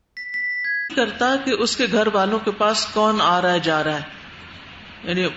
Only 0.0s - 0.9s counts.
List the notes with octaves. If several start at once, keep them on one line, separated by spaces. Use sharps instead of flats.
B6
B6
G#6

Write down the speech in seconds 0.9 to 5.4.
کرتا کہ اس کے گھر والوں کے پاس کون آ رہا ہے، جا رہا ہے۔ یعنی